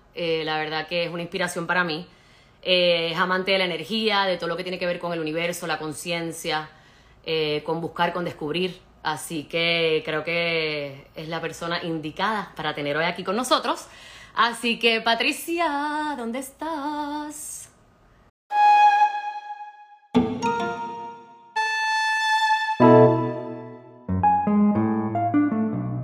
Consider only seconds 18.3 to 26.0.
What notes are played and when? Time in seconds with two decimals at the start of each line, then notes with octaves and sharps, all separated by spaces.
18.53 G#5
20.15 B1 E2 A2
20.43 A#4 A#5 D#6
20.60 F4
21.57 A5
22.80 B2 E4 A4
24.09 F#2
24.23 G#5
24.47 G#3
24.75 A2
25.15 F5
25.34 D4
25.51 A3
25.73 B1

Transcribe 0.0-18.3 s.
Eh, la verdad que es una inspiración para mí. Eh, es amante de la energía, de todo lo que tiene que ver con el universo, la conciencia, eh, con buscar, con descubrir. Así que creo que es la persona indicada para tener hoy aquí con nosotros. Así que Patricia, ¿dónde estás?